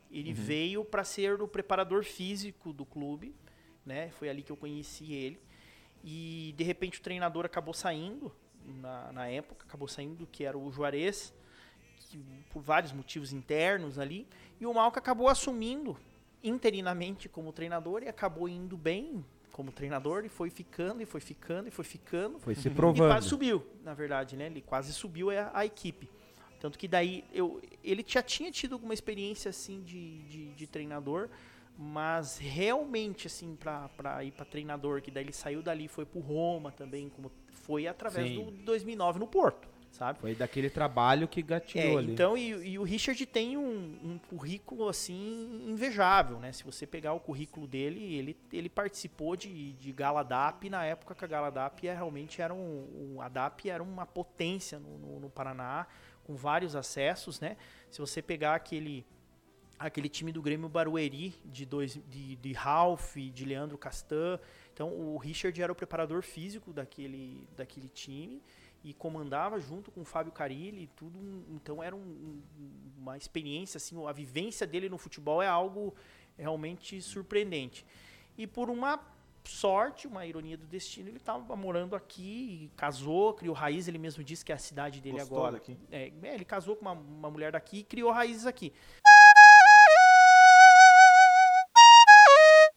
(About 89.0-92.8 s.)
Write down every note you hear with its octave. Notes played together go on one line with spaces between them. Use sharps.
G#5
G#5
F#5
G#5
D#5
F#5
A#5
G#5
C#5
D#5